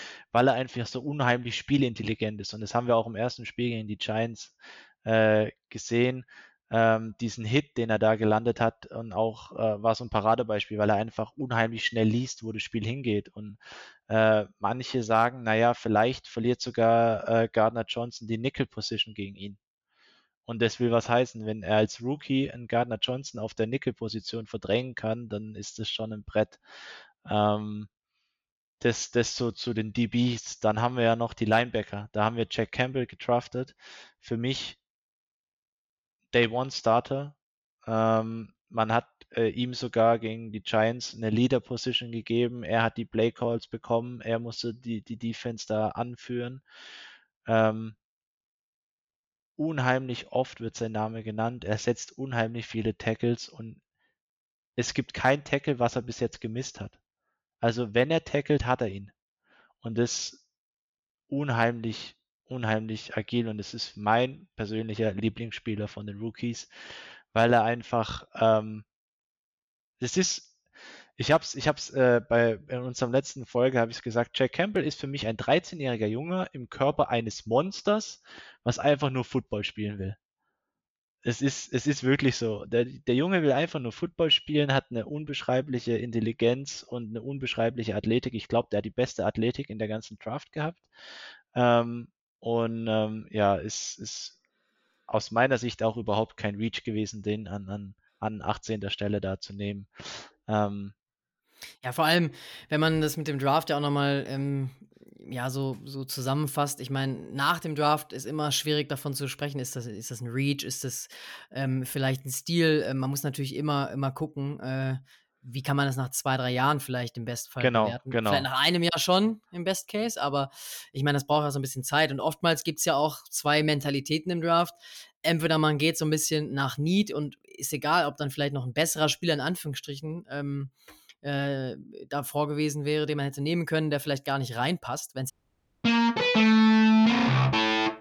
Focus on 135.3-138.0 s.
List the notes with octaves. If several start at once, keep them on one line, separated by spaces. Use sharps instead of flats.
A#3
A4 B4
A3
A#3 C4
C2
E4 A4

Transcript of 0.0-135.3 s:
weil er einfach so unheimlich spielintelligent ist. Und das haben wir auch im ersten Spiel gegen die Giants äh, gesehen ähm, diesen Hit, den er da gelandet hat, und auch äh, war so ein Paradebeispiel, weil er einfach unheimlich schnell liest, wo das Spiel hingeht. Und äh, manche sagen, naja, vielleicht verliert sogar äh, Gardner Johnson die Nickel-Position gegen ihn. Und das will was heißen. Wenn er als Rookie einen Gardner Johnson auf der Nickel-Position verdrängen kann, dann ist das schon ein Brett. Ähm, das, das so zu den DBs. Dann haben wir ja noch die Linebacker. Da haben wir Jack Campbell gedraftet. Für mich Day One Starter. Ähm, man hat äh, ihm sogar gegen die Giants eine Leader Position gegeben. Er hat die Play Calls bekommen. Er musste die, die Defense da anführen. Ähm, unheimlich oft wird sein Name genannt. Er setzt unheimlich viele Tackles und es gibt kein Tackle, was er bis jetzt gemisst hat. Also wenn er tackelt, hat er ihn. Und das unheimlich unheimlich agil und es ist mein persönlicher Lieblingsspieler von den Rookies, weil er einfach, ähm, das ist, ich hab's, ich hab's äh, bei in unserem letzten Folge habe ich gesagt, Jack Campbell ist für mich ein 13-jähriger Junge im Körper eines Monsters, was einfach nur Football spielen will. Es ist, es ist wirklich so. Der, der Junge will einfach nur Football spielen, hat eine unbeschreibliche Intelligenz und eine unbeschreibliche Athletik. Ich glaube, der hat die beste Athletik in der ganzen Draft gehabt. Ähm, und ähm, ja, ist, ist aus meiner Sicht auch überhaupt kein Reach gewesen, den an, an, an 18. Stelle da zu nehmen. Ähm, ja, vor allem, wenn man das mit dem Draft ja auch nochmal ähm, ja, so, so zusammenfasst. Ich meine, nach dem Draft ist immer schwierig davon zu sprechen. Ist das, ist das ein Reach? Ist das ähm, vielleicht ein Stil? Ähm, man muss natürlich immer, immer gucken, äh, wie kann man das nach zwei, drei Jahren vielleicht im Bestfall genau, bewerten? Genau. Vielleicht nach einem Jahr schon im Best Case, aber ich meine, das braucht ja so ein bisschen Zeit. Und oftmals gibt's ja auch zwei Mentalitäten im Draft. Entweder man geht so ein bisschen nach Need und ist egal, ob dann vielleicht noch ein besserer Spieler in Anführungsstrichen ähm, äh, davor gewesen wäre, den man hätte nehmen können, der vielleicht gar nicht reinpasst, wenn es